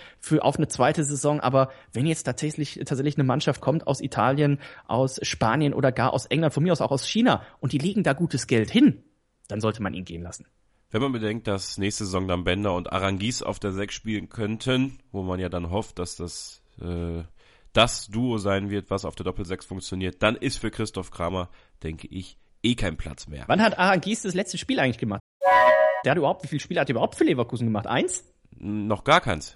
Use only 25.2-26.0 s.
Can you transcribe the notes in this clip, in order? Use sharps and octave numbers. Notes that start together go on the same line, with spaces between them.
C#5 D#5 F#5 B5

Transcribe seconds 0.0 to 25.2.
für auf eine zweite Saison. Aber wenn jetzt tatsächlich, tatsächlich eine Mannschaft kommt aus Italien, aus Spanien oder gar aus England, von mir aus auch aus China und die legen da gutes Geld hin, dann sollte man ihn gehen lassen. Wenn man bedenkt, dass nächste Saison dann Bender und Arangis auf der 6 spielen könnten, wo man ja dann hofft, dass das äh, das Duo sein wird, was auf der Doppel-6 funktioniert, dann ist für Christoph Kramer, denke ich, eh kein Platz mehr. Wann hat Arangis das letzte Spiel eigentlich gemacht?